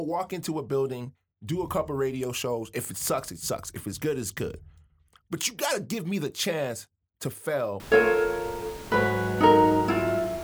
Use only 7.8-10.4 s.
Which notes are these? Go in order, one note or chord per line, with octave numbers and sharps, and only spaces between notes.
F4 A4 A#4 C#5
G#2 F#3 B4
D#4 A#4
E4 F4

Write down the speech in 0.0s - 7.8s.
walk into a building, do a couple radio shows. If it sucks, it sucks. If it's good, it's good. But you gotta give me the chance to fail